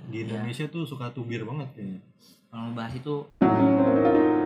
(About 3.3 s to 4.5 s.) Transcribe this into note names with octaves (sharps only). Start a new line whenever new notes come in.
A2 F#3 D#4
C#4
C4
A#3
D#4
F4
D#4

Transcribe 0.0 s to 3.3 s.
di Indonesia tuh suka tubir banget kayaknya kalau bahas itu